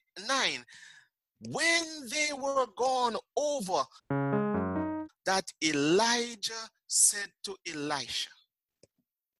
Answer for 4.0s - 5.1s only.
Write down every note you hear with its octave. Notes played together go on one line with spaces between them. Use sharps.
C#3
G#3
F#2
D#4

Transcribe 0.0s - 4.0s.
9 when they were gone over